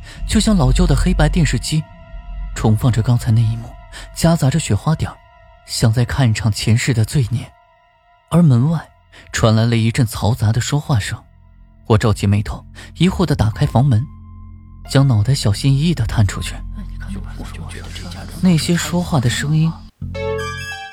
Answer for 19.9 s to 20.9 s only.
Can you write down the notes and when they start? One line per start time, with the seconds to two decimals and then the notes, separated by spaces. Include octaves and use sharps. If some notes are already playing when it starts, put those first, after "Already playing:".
20.02 F1
20.15 A4 C#5
20.38 D6 G6 G#6
20.57 G#6 E7
20.72 G5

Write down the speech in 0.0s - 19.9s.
就像老旧的黑白电视机，重放着刚才那一幕，夹杂着雪花点像在看一场前世的罪孽。而门外。传来了一阵嘈杂的说话声，我皱起眉头，疑惑地打开房门，将脑袋小心翼翼地探出去。那些说话的声音